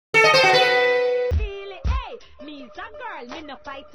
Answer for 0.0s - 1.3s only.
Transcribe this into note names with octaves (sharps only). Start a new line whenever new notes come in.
A4
D#5
C5
F#4
B4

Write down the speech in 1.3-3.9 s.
feel it. Hey, me's a girl, me no fight